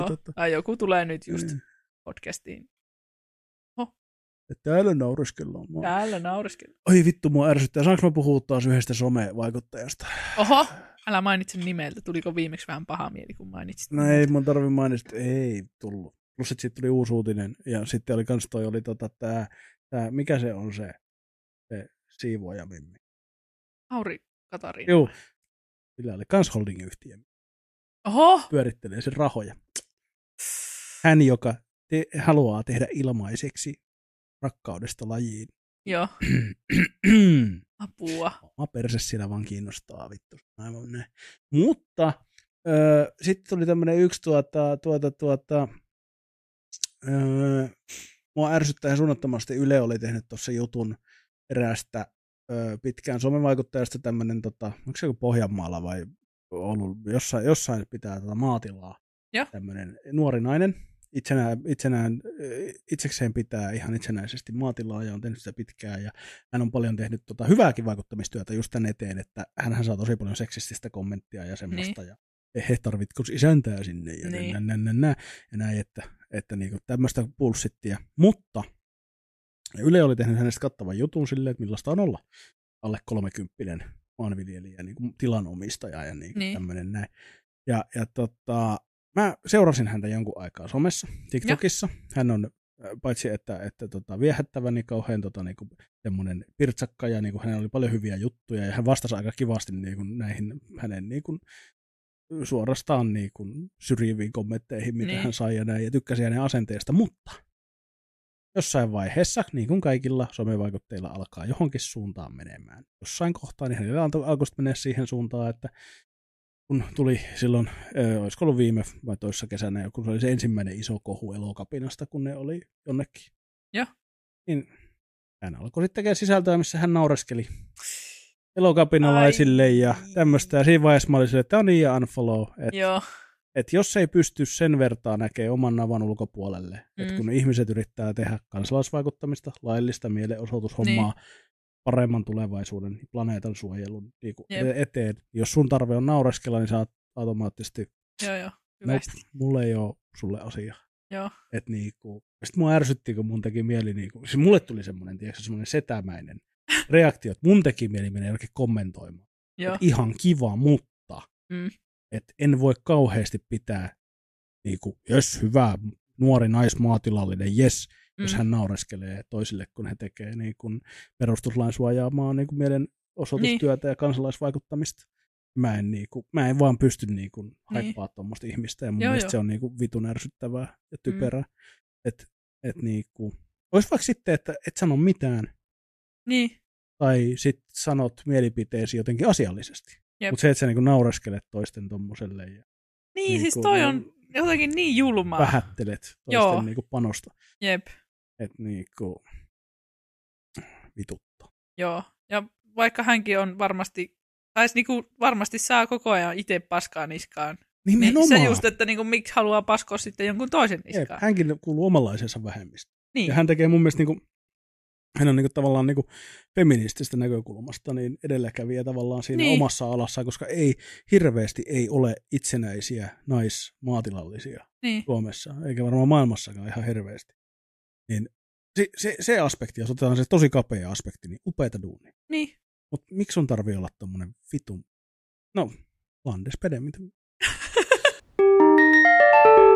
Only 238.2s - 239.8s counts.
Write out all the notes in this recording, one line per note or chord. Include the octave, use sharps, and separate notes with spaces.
G4
D#4
A#6
A#6
F5
D5
A5
A4
G4